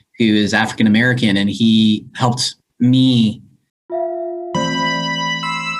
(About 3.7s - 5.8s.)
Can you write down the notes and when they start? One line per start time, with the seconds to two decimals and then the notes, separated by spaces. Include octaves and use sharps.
3.90 F4 E5 F5
4.54 E3 A3 C4 C5 D5 B5 G6
5.43 C6 E6 C7